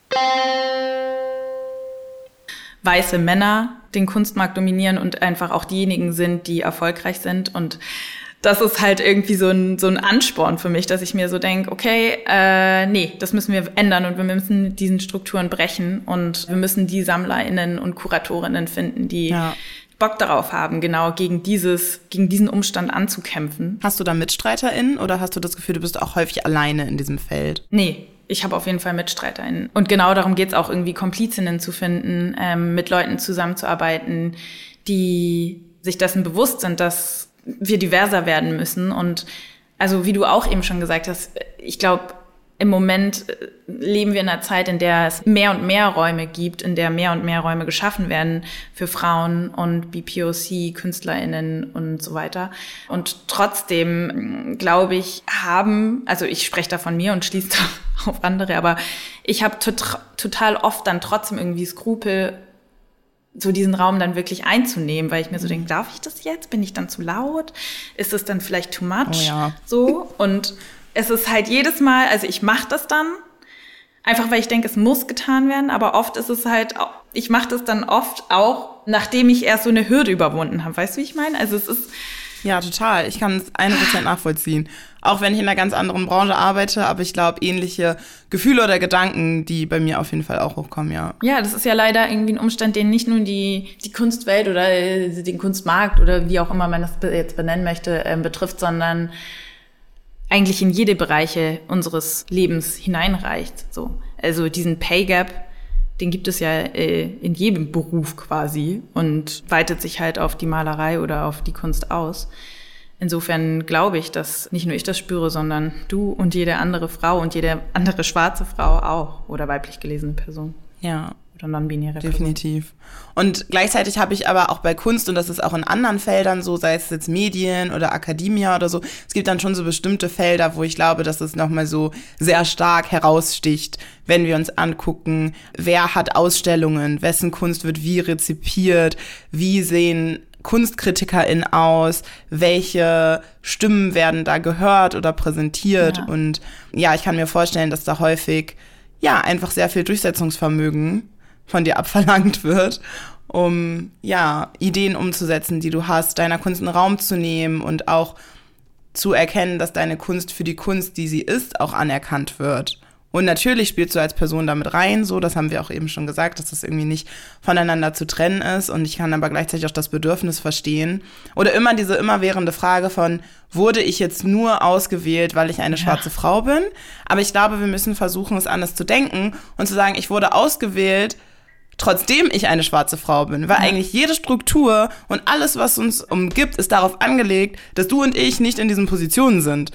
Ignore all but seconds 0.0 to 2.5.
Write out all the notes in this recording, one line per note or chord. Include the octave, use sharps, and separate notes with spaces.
C5 G5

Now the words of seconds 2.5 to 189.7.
weiße Männer den Kunstmarkt dominieren und einfach auch diejenigen sind, die erfolgreich sind und das ist halt irgendwie so ein, so ein Ansporn für mich, dass ich mir so denke, okay, äh, nee, das müssen wir ändern und wir müssen mit diesen Strukturen brechen und wir müssen die SammlerInnen und Kuratorinnen finden, die ja. Bock darauf haben, genau gegen dieses, gegen diesen Umstand anzukämpfen. Hast du da MitstreiterInnen oder hast du das Gefühl, du bist auch häufig alleine in diesem Feld? Nee, ich habe auf jeden Fall MitstreiterInnen. Und genau darum geht's auch irgendwie Komplizinnen zu finden, ähm, mit Leuten zusammenzuarbeiten, die sich dessen bewusst sind, dass wir diverser werden müssen. Und also wie du auch eben schon gesagt hast, ich glaube, im Moment äh, leben wir in einer Zeit, in der es mehr und mehr Räume gibt, in der mehr und mehr Räume geschaffen werden für Frauen und BPOC, KünstlerInnen und so weiter. Und trotzdem, glaube ich, haben, also ich spreche da von mir und schließe auf andere, aber ich habe tot, total oft dann trotzdem irgendwie Skrupel, so diesen Raum dann wirklich einzunehmen, weil ich mir so denke, darf ich das jetzt? Bin ich dann zu laut? Ist es dann vielleicht too much? Oh ja. So und es ist halt jedes Mal, also ich mache das dann einfach, weil ich denke, es muss getan werden, aber oft ist es halt, ich mache das dann oft auch, nachdem ich erst so eine Hürde überwunden habe. Weißt du, wie ich meine? Also es ist ja, total. Ich kann es 100% nachvollziehen. Auch wenn ich in einer ganz anderen Branche arbeite, aber ich glaube, ähnliche Gefühle oder Gedanken, die bei mir auf jeden Fall auch hochkommen, ja. Ja, das ist ja leider irgendwie ein Umstand, den nicht nur die, die Kunstwelt oder äh, den Kunstmarkt oder wie auch immer man das jetzt benennen möchte, äh, betrifft, sondern eigentlich in jede Bereiche unseres Lebens hineinreicht. So. Also diesen Pay Gap, den gibt es ja äh, in jedem Beruf quasi und weitet sich halt auf die Malerei oder auf die Kunst aus. Insofern glaube ich, dass nicht nur ich das spüre, sondern du und jede andere Frau und jede andere schwarze Frau auch oder weiblich gelesene Person. Ja, oder non-binäre Definitiv. Und gleichzeitig habe ich aber auch bei Kunst, und das ist auch in anderen Feldern so, sei es jetzt Medien oder Akademia oder so, es gibt dann schon so bestimmte Felder, wo ich glaube, dass es nochmal so sehr stark heraussticht, wenn wir uns angucken, wer hat Ausstellungen, wessen Kunst wird wie rezipiert, wie sehen KunstkritikerInnen aus, welche Stimmen werden da gehört oder präsentiert. Ja. Und ja, ich kann mir vorstellen, dass da häufig ja einfach sehr viel Durchsetzungsvermögen von dir abverlangt wird, um ja Ideen umzusetzen, die du hast, deiner Kunst einen Raum zu nehmen und auch zu erkennen, dass deine Kunst für die Kunst, die sie ist, auch anerkannt wird. Und natürlich spielst du als Person damit rein, so, das haben wir auch eben schon gesagt, dass das irgendwie nicht voneinander zu trennen ist. Und ich kann aber gleichzeitig auch das Bedürfnis verstehen. Oder immer diese immerwährende Frage von, wurde ich jetzt nur ausgewählt, weil ich eine ja. schwarze Frau bin? Aber ich glaube, wir müssen versuchen, es anders zu denken und zu sagen, ich wurde ausgewählt, trotzdem ich eine schwarze Frau bin. Weil ja. eigentlich jede Struktur und alles, was uns umgibt, ist darauf angelegt, dass du und ich nicht in diesen Positionen sind.